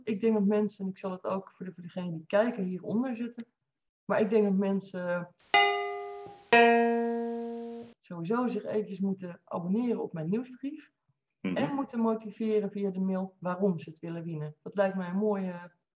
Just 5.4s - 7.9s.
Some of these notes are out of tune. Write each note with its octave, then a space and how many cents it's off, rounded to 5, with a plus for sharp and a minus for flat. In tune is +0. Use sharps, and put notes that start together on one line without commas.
G#4 -45 F5 +35
A#3 +0 A#4 +35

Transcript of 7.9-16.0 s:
sowieso zich eventjes moeten abonneren op mijn nieuwsbrief. mhm. En moeten motiveren via de mail waarom ze het willen winnen. Dat lijkt mij een mooie